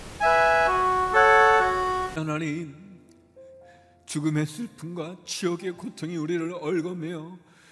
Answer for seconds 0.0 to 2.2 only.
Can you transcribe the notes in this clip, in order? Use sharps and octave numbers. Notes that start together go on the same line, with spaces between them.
B4 E5 G#5
F#4
A4 C#5 F#5
F#4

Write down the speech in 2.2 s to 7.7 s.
하나님 죽음의 슬픔과 지옥의 고통이 우리를 얽어매어